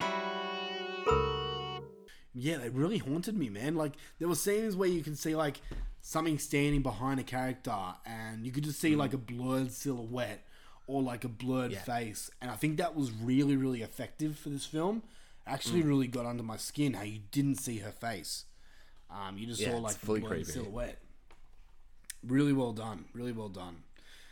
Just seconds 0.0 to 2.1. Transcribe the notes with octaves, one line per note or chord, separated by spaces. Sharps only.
F#3 G3 E4 F#4
C#2 A4 A#4 B5 E6